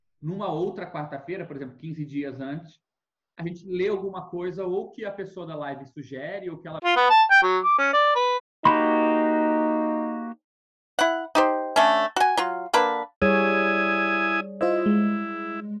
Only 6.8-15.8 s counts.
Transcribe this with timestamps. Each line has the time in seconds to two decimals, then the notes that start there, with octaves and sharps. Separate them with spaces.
6.84 F4
6.96 B3
7.10 A5
7.31 G5
7.42 F#3
7.64 D6
7.78 C#4
7.93 D5
8.15 B4
8.65 A#3 D#4 F#4 G4 B5 C6
10.99 E4 F#5
11.35 D#4 G4 C5
11.76 D3 A3 C#4
12.16 F#4 G#5
12.37 F#3 F4
12.73 D3 A#3 D4 B4
13.22 G3 E4 G#4 C#5 G#5 D#6
14.61 E4 F4 C5 D#5
14.86 G#3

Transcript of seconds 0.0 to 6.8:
numa outra quarta-feira, por exemplo, 15 dias antes, a gente lê alguma coisa ou que a pessoa da live sugere ou que ela